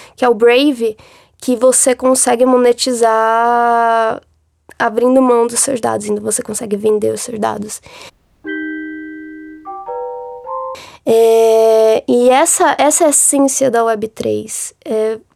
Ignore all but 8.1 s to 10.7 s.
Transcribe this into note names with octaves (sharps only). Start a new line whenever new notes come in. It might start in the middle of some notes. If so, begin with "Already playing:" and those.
D#4 G4 G6 B6 G7
F#4 G5 D6
B4 D5 G5 A#5
C5 A5 A#5 C6